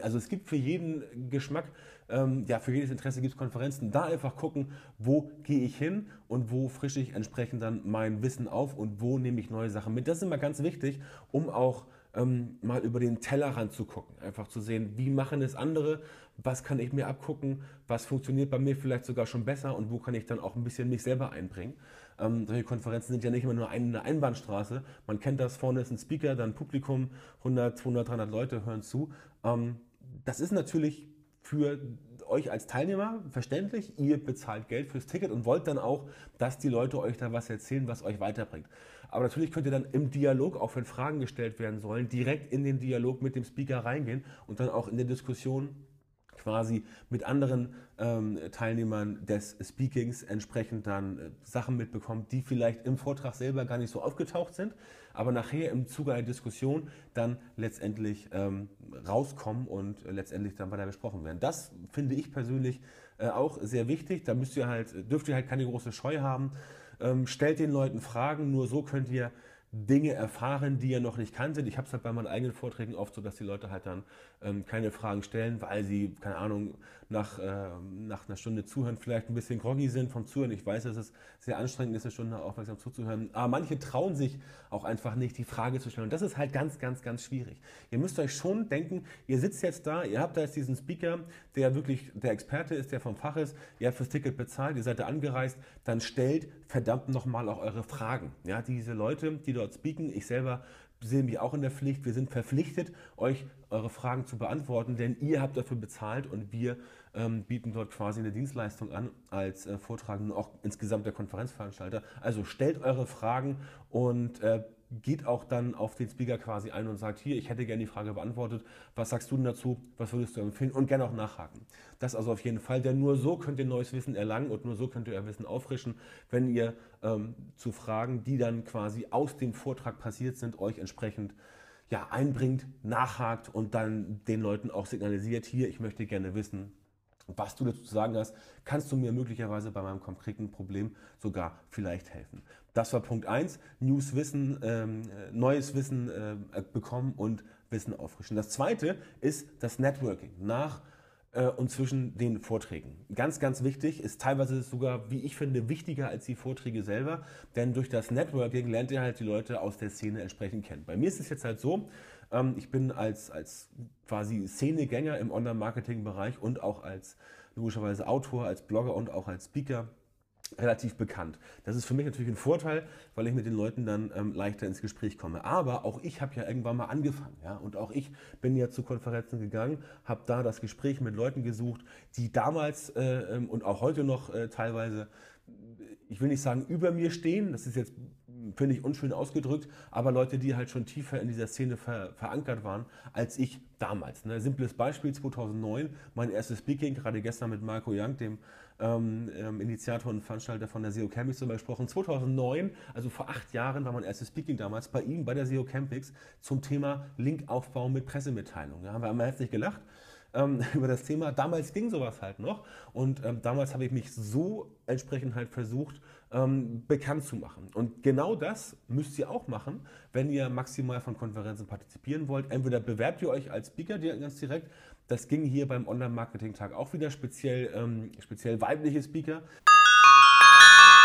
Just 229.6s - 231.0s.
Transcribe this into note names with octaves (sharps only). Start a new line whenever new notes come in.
D#6 G#6
F#6
C#6
F6
C#6 G#6
G#6
F#6 A6
D6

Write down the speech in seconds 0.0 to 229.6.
Also es gibt für jeden Geschmack, ähm, ja, für jedes Interesse gibt es Konferenzen. Da einfach gucken, wo gehe ich hin und wo frische ich entsprechend dann mein Wissen auf und wo nehme ich neue Sachen mit. Das ist immer ganz wichtig, um auch ähm, mal über den Tellerrand zu gucken. Einfach zu sehen, wie machen es andere, was kann ich mir abgucken, was funktioniert bei mir vielleicht sogar schon besser und wo kann ich dann auch ein bisschen mich selber einbringen. Ähm, solche Konferenzen sind ja nicht immer nur eine Einbahnstraße. Man kennt das, vorne ist ein Speaker, dann Publikum, 100, 200, 300 Leute hören zu. Ähm, das ist natürlich für euch als Teilnehmer verständlich. Ihr bezahlt Geld fürs Ticket und wollt dann auch, dass die Leute euch da was erzählen, was euch weiterbringt. Aber natürlich könnt ihr dann im Dialog, auch wenn Fragen gestellt werden sollen, direkt in den Dialog mit dem Speaker reingehen und dann auch in der Diskussion quasi mit anderen ähm, Teilnehmern des Speakings entsprechend dann äh, Sachen mitbekommt, die vielleicht im Vortrag selber gar nicht so aufgetaucht sind, aber nachher im Zuge einer Diskussion dann letztendlich ähm, rauskommen und äh, letztendlich dann weiter besprochen werden. Das finde ich persönlich äh, auch sehr wichtig. Da müsst ihr halt, dürft ihr halt keine große Scheu haben. Ähm, stellt den Leuten Fragen, nur so könnt ihr Dinge erfahren, die ihr noch nicht kanntet. Ich habe es halt bei meinen eigenen Vorträgen oft so, dass die Leute halt dann ähm, keine Fragen stellen, weil sie, keine Ahnung, nach, äh, nach einer Stunde zuhören vielleicht ein bisschen groggy sind vom Zuhören. Ich weiß, dass es sehr anstrengend ist, eine Stunde aufmerksam zuzuhören. Aber manche trauen sich auch einfach nicht, die Frage zu stellen. Und das ist halt ganz, ganz, ganz schwierig. Ihr müsst euch schon denken, ihr sitzt jetzt da, ihr habt da jetzt diesen Speaker, der wirklich der Experte ist, der vom Fach ist, ihr habt fürs Ticket bezahlt, ihr seid da angereist, dann stellt verdammt nochmal auch eure Fragen. Ja, diese Leute, die dort speaken. Ich selber sehe mich auch in der Pflicht. Wir sind verpflichtet, euch eure Fragen zu beantworten, denn ihr habt dafür bezahlt und wir ähm, bieten dort quasi eine Dienstleistung an als äh, Vortragenden, auch insgesamt der Konferenzveranstalter. Also stellt eure Fragen und äh, geht auch dann auf den Speaker quasi ein und sagt, hier, ich hätte gerne die Frage beantwortet, was sagst du denn dazu, was würdest du empfehlen? Und gerne auch nachhaken. Das also auf jeden Fall, denn nur so könnt ihr neues Wissen erlangen und nur so könnt ihr euer Wissen auffrischen, wenn ihr ähm, zu Fragen, die dann quasi aus dem Vortrag passiert sind, euch entsprechend ja, einbringt, nachhakt und dann den Leuten auch signalisiert, hier, ich möchte gerne wissen, was du dazu zu sagen hast, kannst du mir möglicherweise bei meinem konkreten Problem sogar vielleicht helfen. Das war Punkt eins: News Wissen, ähm, neues Wissen äh, bekommen und Wissen auffrischen. Das zweite ist das Networking nach äh, und zwischen den Vorträgen. Ganz, ganz wichtig, ist teilweise sogar, wie ich finde, wichtiger als die Vorträge selber, denn durch das Networking lernt ihr halt die Leute aus der Szene entsprechend kennen. Bei mir ist es jetzt halt so, ähm, ich bin als, als quasi Szenegänger im Online-Marketing-Bereich und auch als logischerweise Autor, als Blogger und auch als Speaker relativ bekannt. Das ist für mich natürlich ein Vorteil, weil ich mit den Leuten dann ähm, leichter ins Gespräch komme. Aber auch ich habe ja irgendwann mal angefangen, ja, und auch ich bin ja zu Konferenzen gegangen, habe da das Gespräch mit Leuten gesucht, die damals äh, ähm, und auch heute noch äh, teilweise, ich will nicht sagen über mir stehen, das ist jetzt finde ich unschön ausgedrückt, aber Leute, die halt schon tiefer in dieser Szene ver verankert waren, als ich damals. Ne? Simples Beispiel 2009, mein erstes Speaking, gerade gestern mit Marco Young, dem ähm, ähm, Initiator und Veranstalter von der SEO Campix zum gesprochen. 2009, also vor acht Jahren, war mein erstes Speaking damals bei ihm, bei der SEO Campix, zum Thema Linkaufbau mit Pressemitteilung. Da haben wir einmal herzlich gelacht ähm, über das Thema. Damals ging sowas halt noch und ähm, damals habe ich mich so entsprechend halt versucht, ähm, bekannt zu machen. Und genau das müsst ihr auch machen, wenn ihr maximal von Konferenzen partizipieren wollt. Entweder bewerbt ihr euch als Speaker ganz direkt. Das ging hier beim Online-Marketing-Tag auch wieder. Speziell, ähm, speziell weibliche Speaker